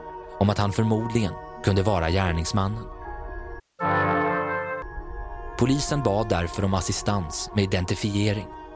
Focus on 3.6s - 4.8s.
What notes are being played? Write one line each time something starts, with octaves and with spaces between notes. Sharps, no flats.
G2 D3 F3 A4
C5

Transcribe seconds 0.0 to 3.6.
om att han förmodligen kunde vara gärningsmannen.